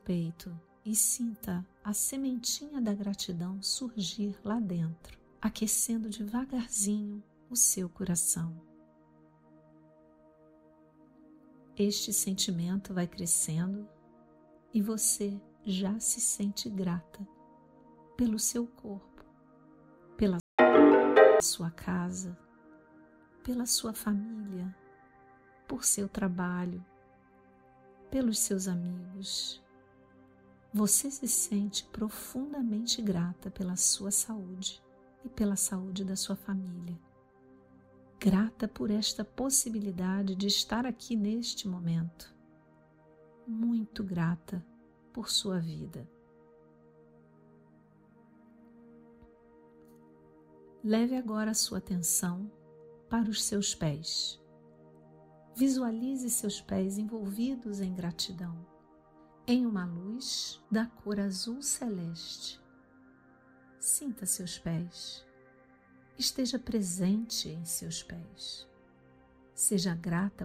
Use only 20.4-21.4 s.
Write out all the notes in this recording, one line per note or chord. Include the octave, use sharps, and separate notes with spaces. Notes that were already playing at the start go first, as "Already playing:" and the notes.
B3 F4 A#4 D#5 G5 G#5
D4 G4 A4
B4 A5
G#4 A4 C5 D#5 E5 G5